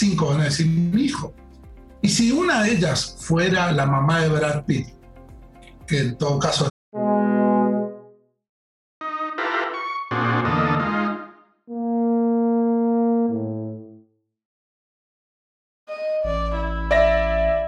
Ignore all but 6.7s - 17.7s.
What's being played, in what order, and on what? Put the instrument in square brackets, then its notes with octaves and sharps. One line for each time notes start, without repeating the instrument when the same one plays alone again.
[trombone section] B2 G#3
[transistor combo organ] D#4
E4 F4 G4 A4 B4 A#5
C#6
A#2 C4 D4 F#4 G#4
E2 D3 A#3 A4 D#5
G#3 D#4 F4
[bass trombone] A#3
A2
[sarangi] D#5
[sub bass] A1 [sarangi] D5
[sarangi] E4
[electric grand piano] D5 E5 A#6